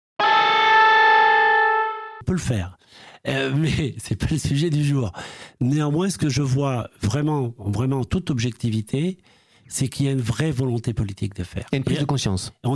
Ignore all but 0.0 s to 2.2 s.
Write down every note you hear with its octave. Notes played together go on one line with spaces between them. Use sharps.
G#4 A4